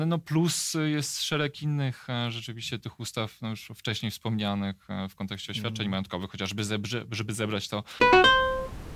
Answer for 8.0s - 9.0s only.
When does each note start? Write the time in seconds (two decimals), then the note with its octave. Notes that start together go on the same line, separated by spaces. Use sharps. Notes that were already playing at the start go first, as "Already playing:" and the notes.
8.01 B4
8.13 F#4
8.24 C5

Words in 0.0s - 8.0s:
No plus jest szereg innych rzeczywiście tych ustaw, no już wcześniej wspomnianych w kontekście oświadczeń mhm. majątkowych, chociażby zebrze, żeby zebrać to